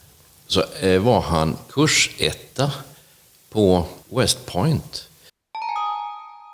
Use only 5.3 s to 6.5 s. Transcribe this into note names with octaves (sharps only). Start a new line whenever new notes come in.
A5
A#5
G#5
D#6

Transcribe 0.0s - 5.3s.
Så eh, var han kursetta på West Point,